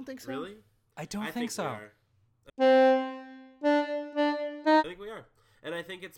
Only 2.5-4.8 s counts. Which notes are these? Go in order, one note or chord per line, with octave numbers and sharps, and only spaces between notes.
C4
D4
D4
D#4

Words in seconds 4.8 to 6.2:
think we are, and I think it's